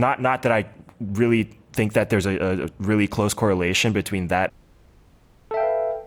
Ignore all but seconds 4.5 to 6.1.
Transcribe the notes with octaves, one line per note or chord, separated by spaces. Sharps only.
A4 B4 E5 F5 G5